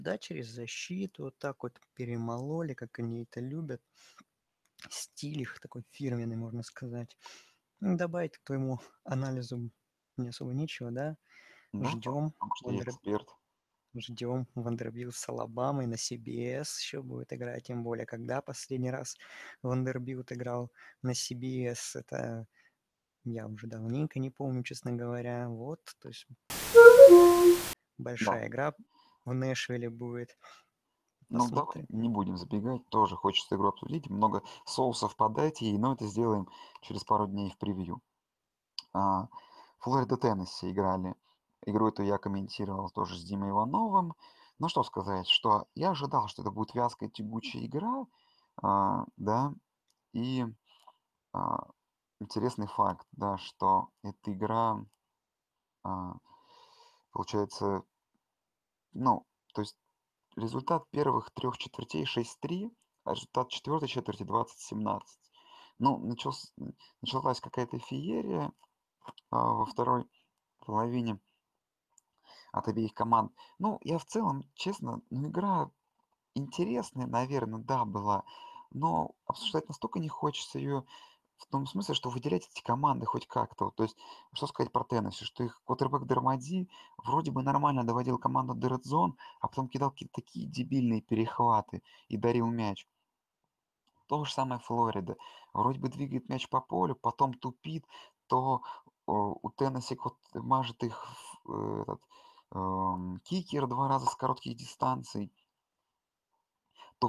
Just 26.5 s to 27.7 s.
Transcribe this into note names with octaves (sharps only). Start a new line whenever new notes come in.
A#4
B4
C#5
F4